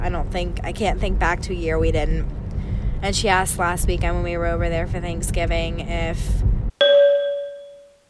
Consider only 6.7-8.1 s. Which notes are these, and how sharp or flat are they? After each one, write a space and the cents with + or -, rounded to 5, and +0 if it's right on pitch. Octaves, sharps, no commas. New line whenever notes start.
C#5 +40